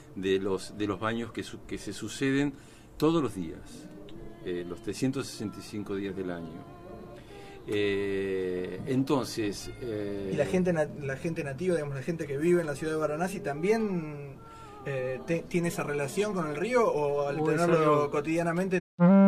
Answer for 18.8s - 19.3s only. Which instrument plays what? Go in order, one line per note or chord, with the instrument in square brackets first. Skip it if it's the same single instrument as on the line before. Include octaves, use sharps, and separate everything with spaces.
[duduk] F3
G3